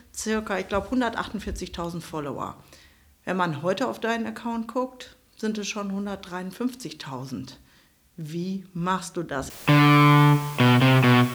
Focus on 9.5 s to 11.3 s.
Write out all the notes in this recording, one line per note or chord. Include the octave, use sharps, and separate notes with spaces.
D3
B2
C3
B2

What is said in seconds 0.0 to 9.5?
circa, ich glaube, 148.000 Follower. Wenn man heute auf deinen Account guckt, sind es schon 153.000. Wie machst du das?